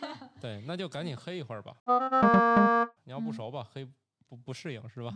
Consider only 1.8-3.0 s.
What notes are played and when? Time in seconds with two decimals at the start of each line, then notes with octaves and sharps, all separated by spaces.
1.88 B3
1.99 C4
2.11 C4
2.22 G#3 A#3
2.34 G3
2.57 G#3